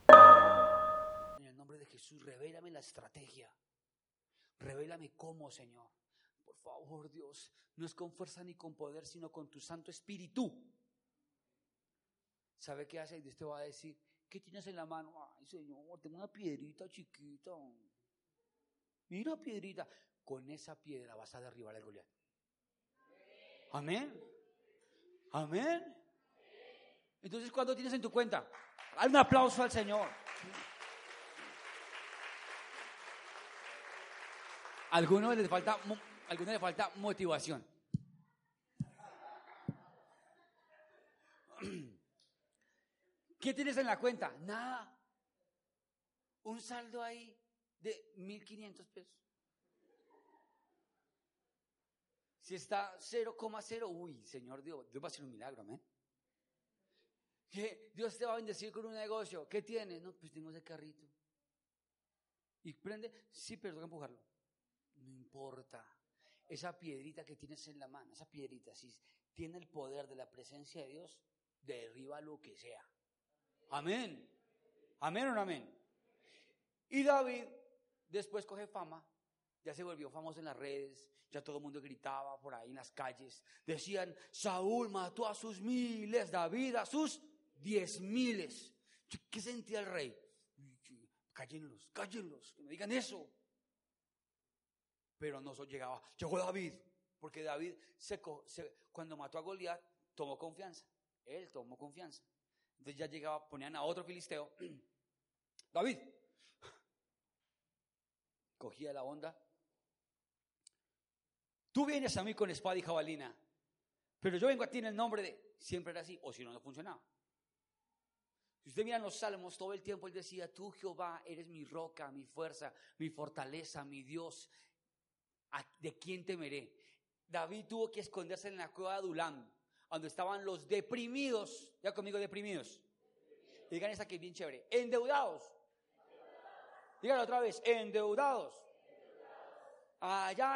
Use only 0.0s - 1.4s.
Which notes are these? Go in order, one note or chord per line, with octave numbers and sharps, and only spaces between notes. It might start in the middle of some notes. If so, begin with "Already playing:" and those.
D#5 D#6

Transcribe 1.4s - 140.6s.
en el nombre de Jesús, revélame la estrategia. Revélame cómo, Señor. Por favor, Dios, no es con fuerza ni con poder, sino con tu Santo Espíritu. ¿Sabe qué hace? Y Dios te va a decir, ¿qué tienes en la mano? Ay, Señor, tengo una piedrita chiquita. Mira piedrita. Con esa piedra vas a derribar el Goliat. Amén. Amén. Entonces, ¿cuándo tienes en tu cuenta? Haz un aplauso al Señor. Algunos les falta, algunos les falta motivación. ¿Qué tienes en la cuenta? Nada. Un saldo ahí de 1.500 pesos. Si está 0,0, uy, Señor Dios, Dios va a hacer un milagro, amén. Que Dios te va a bendecir con un negocio. ¿Qué tienes? No, pues tengo ese carrito. ¿Y prende? Sí, pero tengo que empujarlo. No importa. Esa piedrita que tienes en la mano, esa piedrita, si tiene el poder de la presencia de Dios, derriba lo que sea. Amén. Amén o no amén. Y David después coge fama ya se volvió famoso en las redes, ya todo el mundo gritaba por ahí en las calles. Decían, Saúl mató a sus miles, David a sus diez miles. ¿Qué sentía el rey? Cállenlos, cállenlos, que me digan eso. Pero no llegaba, llegó David, porque David cuando mató a Goliat tomó confianza. Él tomó confianza. Entonces ya llegaba, ponían a otro filisteo. David, cogía la onda Tú vienes a mí con espada y jabalina, pero yo vengo a ti en el nombre de... Siempre era así, o si no, no funcionaba. Si usted mira los salmos, todo el tiempo él decía, tú Jehová eres mi roca, mi fuerza, mi fortaleza, mi Dios, ¿de quién temeré? David tuvo que esconderse en la cueva de Adulam, donde estaban los deprimidos, ya conmigo deprimidos. Digan esa que es bien chévere, endeudados. Díganlo otra vez, endeudados. Allá